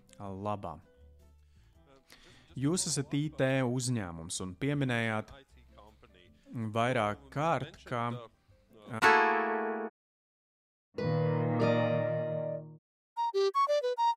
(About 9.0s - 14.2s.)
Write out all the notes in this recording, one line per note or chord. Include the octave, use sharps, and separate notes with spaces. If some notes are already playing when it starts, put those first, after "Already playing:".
A3 A#3 E4 F#4 G#4 A4
A#2 D#3 B4
A#4 D5 D#5
A#5
G4
C#6
D5
B4
A#5